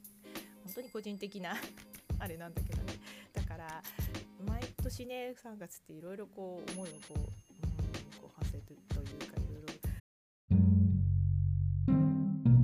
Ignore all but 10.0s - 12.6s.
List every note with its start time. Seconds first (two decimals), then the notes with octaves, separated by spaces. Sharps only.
10.50 F#2 F#3 G#3
10.90 F#1
11.88 D#3 G3 C4
12.45 A1 B2 A#3